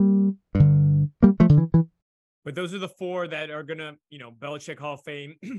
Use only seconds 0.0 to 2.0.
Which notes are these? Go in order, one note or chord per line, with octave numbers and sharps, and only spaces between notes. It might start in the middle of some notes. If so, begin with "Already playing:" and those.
Already playing: G3 A#3
G2
D3
G3 A#3
F3 A3
D3
E3
E3